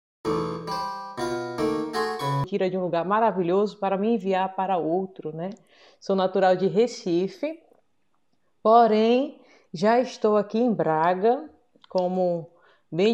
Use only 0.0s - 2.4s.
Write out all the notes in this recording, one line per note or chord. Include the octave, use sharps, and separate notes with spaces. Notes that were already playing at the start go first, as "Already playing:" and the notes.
B1 E2 A3
G3 C5
B2 F4 F5
D#3 A3 A#3
A3 F#4 G#4 C6
C#3 B4 C#6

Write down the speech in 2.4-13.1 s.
tira de um lugar maravilhoso para me enviar para outro, né? Sou natural de Recife Porém, já estou aqui em Braga, como bem